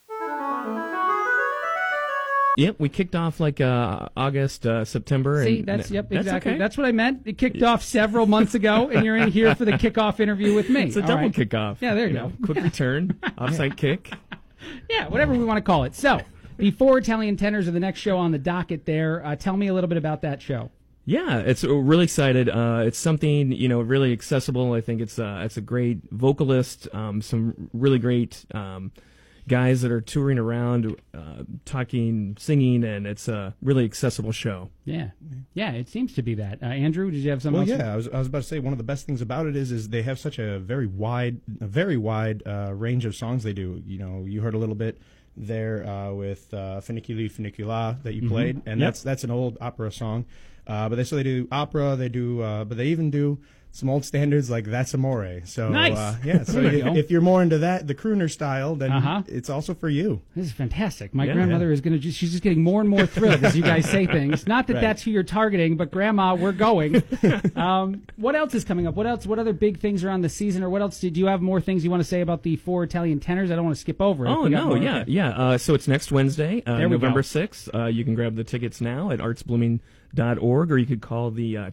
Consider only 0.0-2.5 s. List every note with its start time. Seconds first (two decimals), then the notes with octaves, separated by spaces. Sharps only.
0.09 A4
0.20 E4
0.26 D4
0.39 C#4
0.51 B3
0.64 A3
0.76 E4
0.92 F#4
1.08 G#4
1.25 B4
1.38 C#5
1.51 D5
1.62 E5
1.75 F#5
1.92 D5
2.08 C#5
2.26 C#5